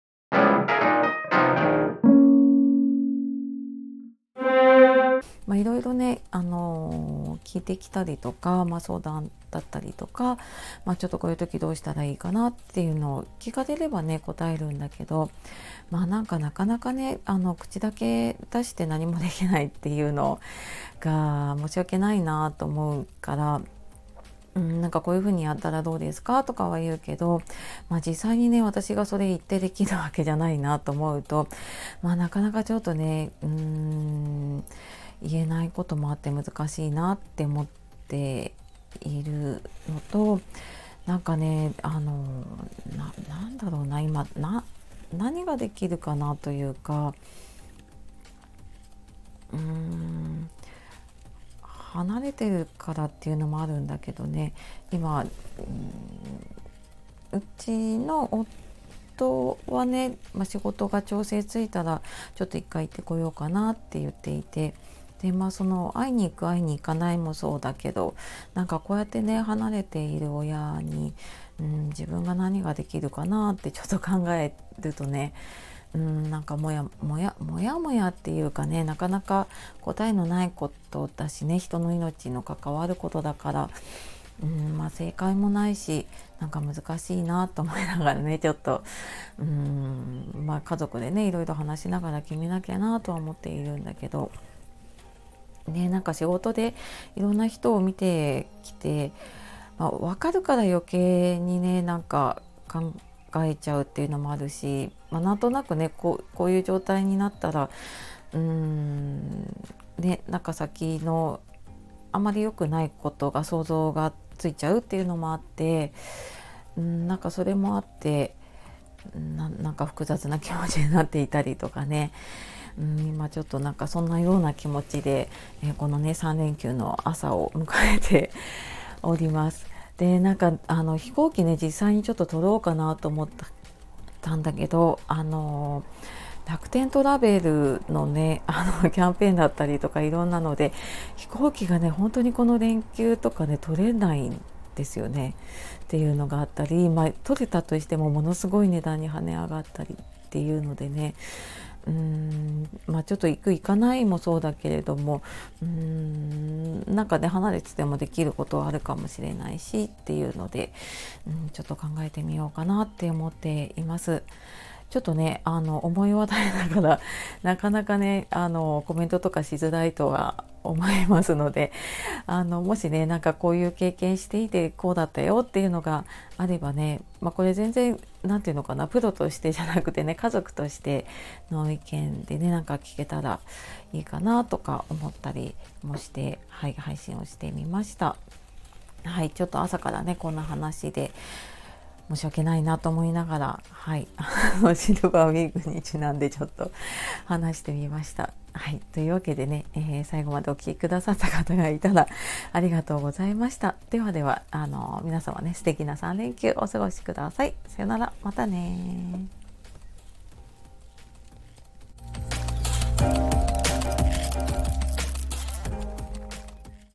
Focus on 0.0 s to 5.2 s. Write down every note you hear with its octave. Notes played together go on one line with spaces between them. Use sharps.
C#2 F3 G3 B3 E4 D5
G#4 A#4 E5 F5
A#2 D4 D#4
D#5
C3 F3 B3 D#4 F4 C5
A#1 D#3 G5
A#3 C#4
C4